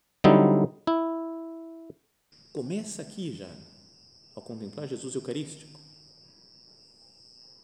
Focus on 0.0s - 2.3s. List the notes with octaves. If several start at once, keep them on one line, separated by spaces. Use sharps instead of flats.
D3 F#3 G3 C4 D#4 E4
E4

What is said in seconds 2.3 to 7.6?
começa aqui já, ao contemplar Jesus Eucarístico.